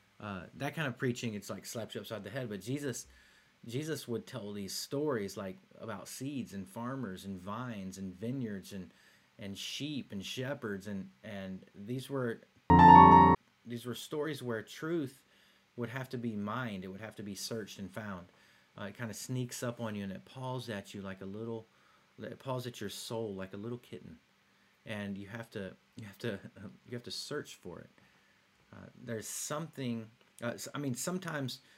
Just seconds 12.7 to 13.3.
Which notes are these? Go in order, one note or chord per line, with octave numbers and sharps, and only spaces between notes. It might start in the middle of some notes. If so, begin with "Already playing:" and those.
Already playing: F2 D3 A#5
A5
A#5
G3 C#6
A#5